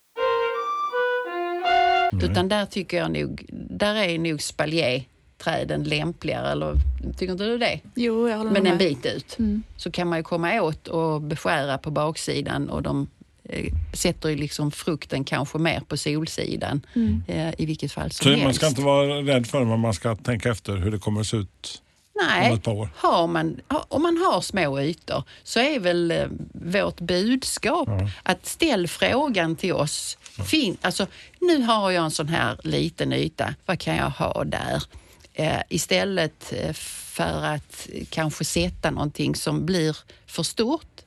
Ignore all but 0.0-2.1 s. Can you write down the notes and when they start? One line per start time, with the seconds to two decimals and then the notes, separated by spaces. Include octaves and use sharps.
0.17 A#4 C5
0.55 D6
0.91 B4
1.27 F4
1.61 F#4 F5